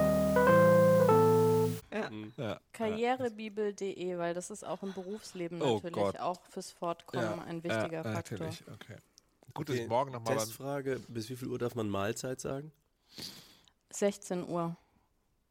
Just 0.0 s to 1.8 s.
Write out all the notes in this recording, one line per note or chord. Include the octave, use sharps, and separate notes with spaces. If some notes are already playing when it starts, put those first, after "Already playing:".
Already playing: D#2 D#3 G3 C4 D#5
B4
A2 E3 G3 C5
B4
A2 E3 B3 A4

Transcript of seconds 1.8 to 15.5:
Ja. Ja. karrierebibel.de, weil das ist auch im Berufsleben Oh natürlich Gott. auch fürs Fortkommen ein wichtiger ja, Faktor. Natürlich, okay. Gut, dass Okay, morgen nochmal Testfrage, bis wie viel Uhr darf man Mahlzeit sagen? 16 Uhr,